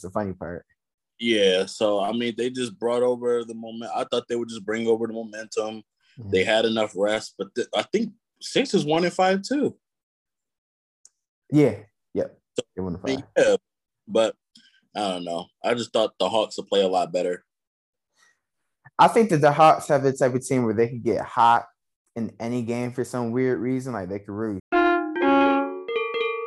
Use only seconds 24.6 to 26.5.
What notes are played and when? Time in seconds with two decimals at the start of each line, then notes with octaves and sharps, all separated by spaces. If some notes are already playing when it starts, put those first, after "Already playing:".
24.72 D#4 F4
25.16 F4
25.22 C#4 F#4
25.41 F#4
25.46 A4
25.88 A#4
25.96 A4
26.14 A#4
26.21 A4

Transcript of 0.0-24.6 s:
the funny part. yeah, so I mean, they just brought over the moment. I thought they would just bring over the momentum. Mm-hmm. They had enough rest, but th- I think six is one and five too. Yeah. Yep. They won the I mean, five. yeah, but I don't know. I just thought the Hawks would play a lot better. I think that the Hawks have the type of team where they can get hot in any game for some weird reason. Like they could really